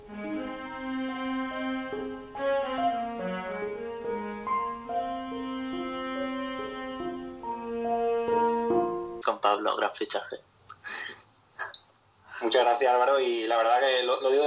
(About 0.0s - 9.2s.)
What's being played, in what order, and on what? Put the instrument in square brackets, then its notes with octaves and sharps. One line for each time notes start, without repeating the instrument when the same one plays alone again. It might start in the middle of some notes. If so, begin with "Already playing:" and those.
Already playing: [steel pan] G#4
[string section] G#3
[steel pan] D#4
[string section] C4
[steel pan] A#5
F#5
D#5
G#4
[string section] C#4 [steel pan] G#5
[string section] C4
[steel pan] F5
[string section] A#3
[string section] F#3 [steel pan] C#5
[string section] G#3
[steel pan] G#4
[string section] A#3
[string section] G#3 [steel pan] A#4
[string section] A#3 [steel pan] C6
[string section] C4 [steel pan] F5
[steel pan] A#4
F4
C#5
G#4
F4
[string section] A#3 [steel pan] A#5
[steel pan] F5
A#4
F4